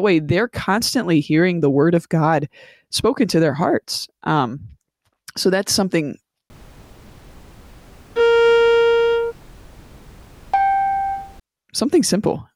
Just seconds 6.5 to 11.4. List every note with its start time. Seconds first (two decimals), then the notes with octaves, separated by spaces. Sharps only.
8.17 A#4
10.54 G5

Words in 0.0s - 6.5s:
way, they're constantly hearing the word of God spoken to their hearts. Um, so that's something